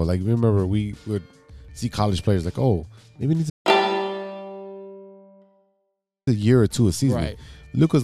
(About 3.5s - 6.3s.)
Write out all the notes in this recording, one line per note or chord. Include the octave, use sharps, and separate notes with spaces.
G3 G4 A5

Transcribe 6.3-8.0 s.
a year or two a season. Right. Luka's